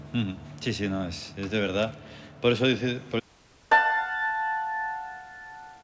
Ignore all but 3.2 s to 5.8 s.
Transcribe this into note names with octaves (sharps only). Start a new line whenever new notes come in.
F5 F#5 A5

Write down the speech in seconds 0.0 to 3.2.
Ujú. Sí, sí, no, es, es de verdad. Por eso dice, por